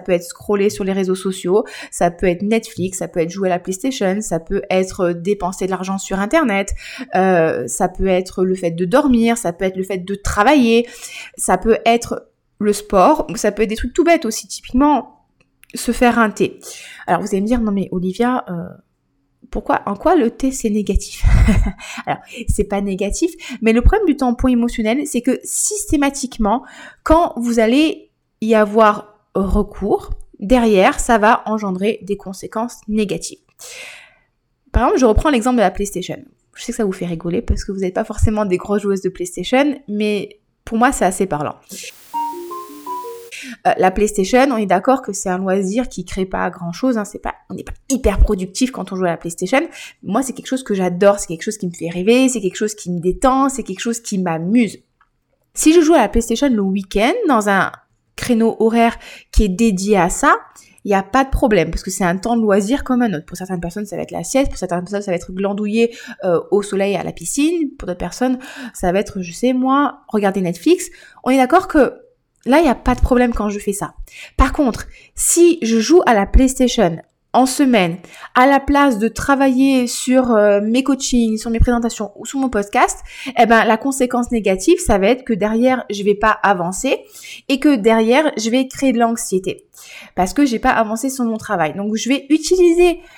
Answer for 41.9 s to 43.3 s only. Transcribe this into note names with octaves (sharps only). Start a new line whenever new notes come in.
D4 A#5
F4
G#4 C6
D4
F#4 B5
A#4